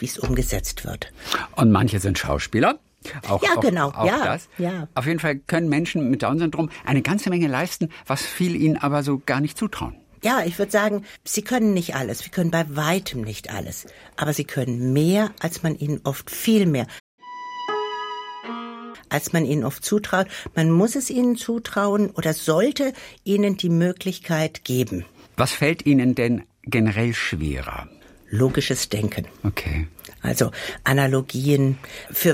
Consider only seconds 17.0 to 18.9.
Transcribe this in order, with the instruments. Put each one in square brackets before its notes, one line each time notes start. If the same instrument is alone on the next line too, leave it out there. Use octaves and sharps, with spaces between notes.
[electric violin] B5
[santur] G#4
[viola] A#3